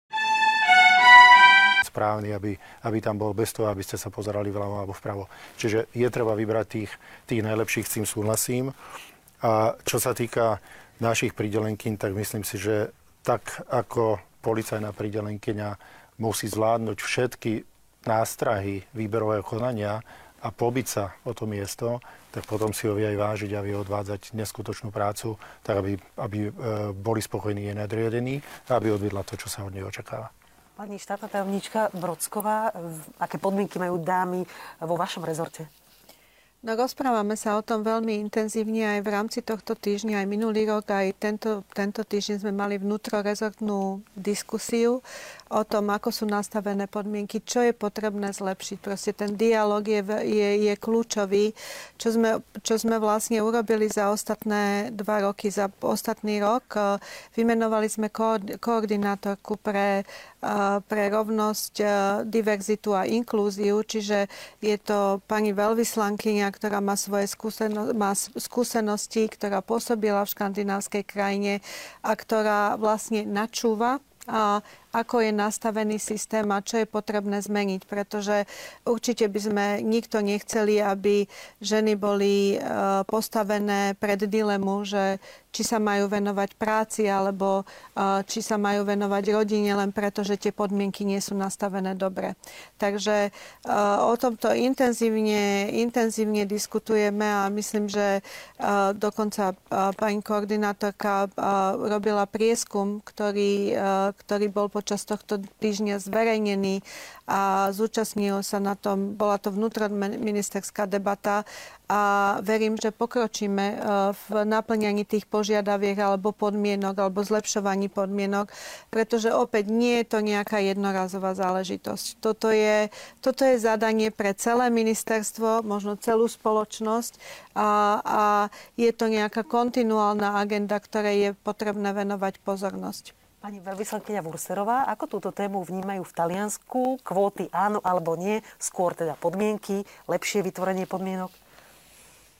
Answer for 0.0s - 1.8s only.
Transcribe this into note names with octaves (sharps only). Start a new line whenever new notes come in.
A5
F#5
B5
G5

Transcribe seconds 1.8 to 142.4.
správny, aby, aby tam bol bez toho, aby ste sa pozerali vľavo alebo vpravo. Čiže je treba vybrať tých, tých najlepších, s tým súhlasím. A čo sa týka našich pridelenkyň, tak myslím si, že tak ako policajná pridelenkyňa musí zvládnuť všetky nástrahy výberového konania a pobiť sa o to miesto, tak potom si ho vie aj vážiť a vie odvádzať neskutočnú prácu, tak aby, aby e, boli spokojní jej nadriadení a aby odvedla to, čo sa od nej očakáva. Pani štátna tajomníčka Brodsková, aké podmienky majú dámy vo vašom rezorte? No rozprávame sa o tom veľmi intenzívne aj v rámci tohto týždňa, aj minulý rok, aj tento, tento týždeň sme mali vnútrorezortnú diskusiu o tom, ako sú nastavené podmienky, čo je potrebné zlepšiť. Proste ten dialog je, je, je kľúčový, čo sme, čo sme vlastne urobili za ostatné dva roky, za ostatný rok. Vymenovali sme koordinátorku pre pre rovnosť, diverzitu a inklúziu, čiže je to pani veľvyslankyňa, ktorá má svoje skúseno- má skúsenosti, ktorá pôsobila v škandinávskej krajine a ktorá vlastne načúva a ako je nastavený systém a čo je potrebné zmeniť, pretože určite by sme nikto nechceli, aby ženy boli e, postavené pred dilemu, že či sa majú venovať práci alebo e, či sa majú venovať rodine len preto, že tie podmienky nie sú nastavené dobre. Takže e, o tomto intenzívne, intenzívne diskutujeme a myslím, že dokonca pani koordinátorka robila prieskum, ktorý, ktorý bol počas počas tohto týždňa zverejnený a zúčastnil sa na tom, bola to vnútroministerská debata a verím, že pokročíme e, v naplňaní tých požiadaviek alebo podmienok alebo zlepšovaní podmienok, pretože opäť nie je to nejaká jednorazová záležitosť. Toto je, toto je zadanie pre celé ministerstvo, možno celú spoločnosť a, a je to nejaká kontinuálna agenda, ktorej je potrebné venovať pozornosť. Pani veľvyslankyňa Vurserová, ako túto tému vnímajú v Taliansku? Kvóty áno alebo nie? Skôr teda podmienky, lepšie vytvorenie podmienok?